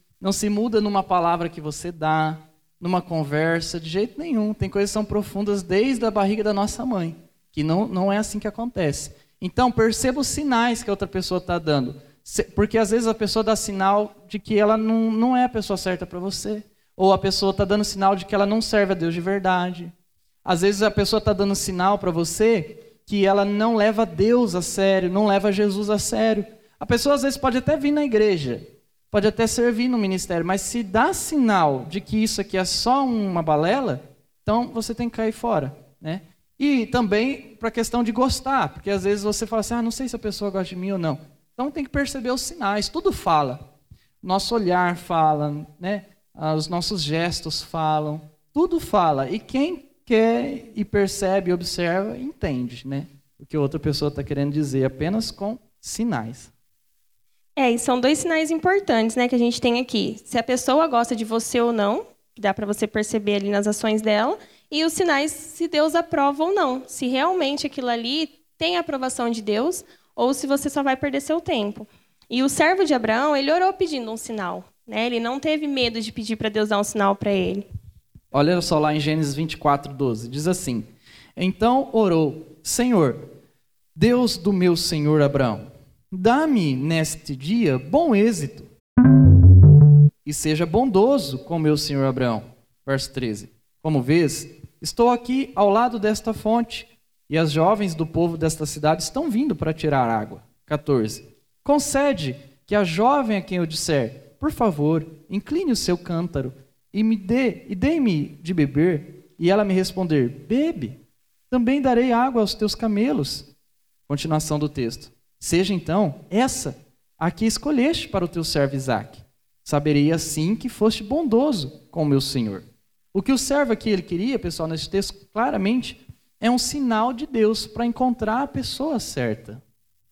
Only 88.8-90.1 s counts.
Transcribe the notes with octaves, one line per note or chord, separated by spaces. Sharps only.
B3
D3 C4
F#2
F#2
D3
D3